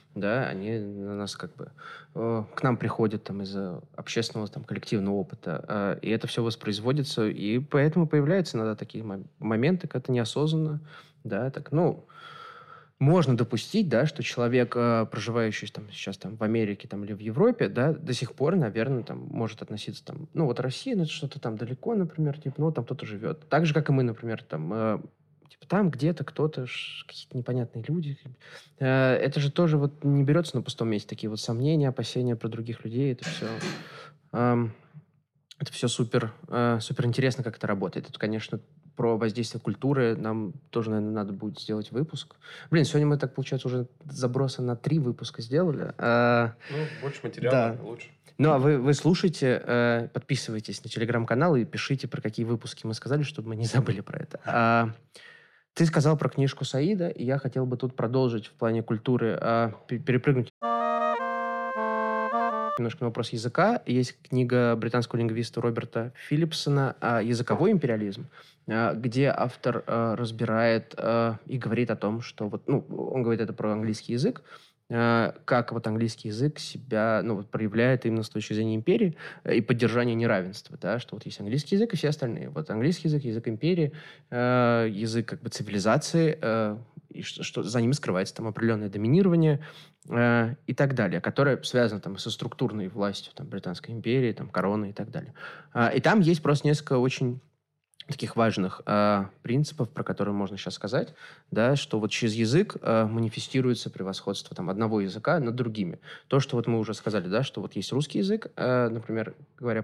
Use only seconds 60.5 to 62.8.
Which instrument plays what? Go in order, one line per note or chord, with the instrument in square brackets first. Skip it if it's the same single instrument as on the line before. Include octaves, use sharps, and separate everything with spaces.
[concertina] A#3 [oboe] D5
[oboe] D#5
D#5
A#4
[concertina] A#3 [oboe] C5
[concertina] A3
[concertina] A#3 [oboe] D5
[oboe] C5
[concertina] A3 [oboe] D5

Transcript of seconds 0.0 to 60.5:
да, они на нас как бы, э, к нам приходят там из общественного, там, коллективного опыта, и это все воспроизводится, и поэтому появляются иногда такие моменты, когда неосознанно, да, так, ну, можно допустить, да, что человек, э, проживающий там, сейчас там, в Америке там, или в Европе, да, до сих пор, наверное, там, может относиться, там, ну, вот Россия, ну, что-то там далеко, например, типа, ну, там кто-то живет. Так же, как и мы, например, там, э, типа, там где-то кто-то, какие-то непонятные люди. Э, это же тоже вот не берется на пустом месте. Такие вот сомнения, опасения про других людей, это все... Э, это все супер, э, супер интересно, как это работает. Это, конечно, про воздействие культуры нам тоже, наверное, надо будет сделать выпуск. Блин, сегодня мы так, получается, уже забросы на три выпуска сделали. А, ну, больше материала, да. лучше. Ну, а вы, вы слушайте, э, подписывайтесь на телеграм-канал и пишите, про какие выпуски мы сказали, чтобы мы не забыли про это. Ты сказал про книжку Саида, и я хотел бы тут продолжить в плане культуры, а, перепрыгнуть